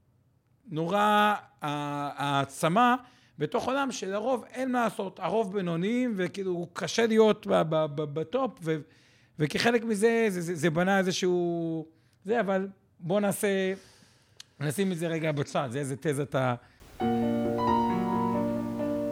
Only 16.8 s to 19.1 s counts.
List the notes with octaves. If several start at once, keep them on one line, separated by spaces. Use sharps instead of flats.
A#2 F#5
D4
A#2
B5
A#2 A#5
F#3
A#2
D4
D4
D4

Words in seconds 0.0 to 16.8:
נורא העצמה בתוך עולם שלרוב אין מה לעשות, הרוב בינוניים, וכאילו קשה להיות בטופ, ו, וכחלק מזה זה, זה, זה בנה איזשהו... זה, אבל בואו נעשה, נשים את זה רגע בצד, זה איזה תזת ה-